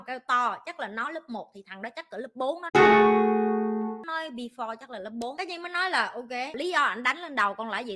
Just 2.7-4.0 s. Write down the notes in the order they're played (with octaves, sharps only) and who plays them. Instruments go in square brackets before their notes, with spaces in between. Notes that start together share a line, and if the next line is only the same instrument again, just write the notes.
[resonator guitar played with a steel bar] A3 F#4 G#4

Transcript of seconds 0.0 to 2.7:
Cái to, chắc là nó lớp 1 thì thằng đó chắc cỡ lớp 4 nó